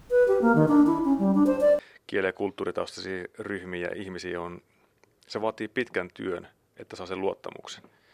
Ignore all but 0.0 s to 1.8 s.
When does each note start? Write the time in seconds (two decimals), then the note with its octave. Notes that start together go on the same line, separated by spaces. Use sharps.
0.11 B4
0.28 G4
0.42 A#3
0.55 D#3
0.68 D4
0.87 E4
1.05 C#4
1.19 G3
1.35 D4
1.47 C5
1.61 D5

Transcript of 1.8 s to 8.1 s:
kieli- ja kulttuuritaustaisiin ryhmiin ja ihmisiin on, se vaatii pitkän työn, että saa sen luottamuksen.